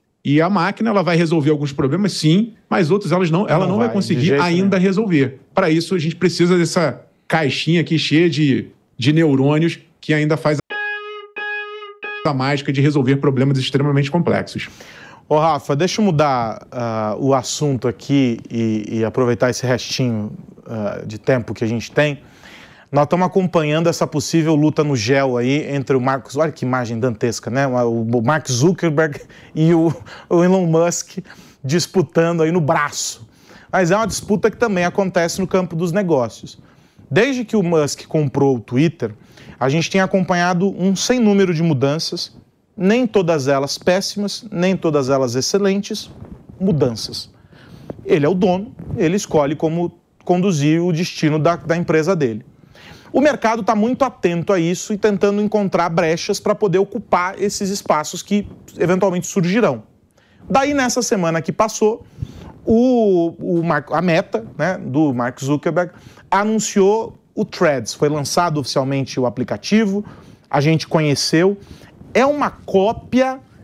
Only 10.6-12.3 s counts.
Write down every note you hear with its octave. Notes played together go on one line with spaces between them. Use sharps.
G#4
G#4
G#4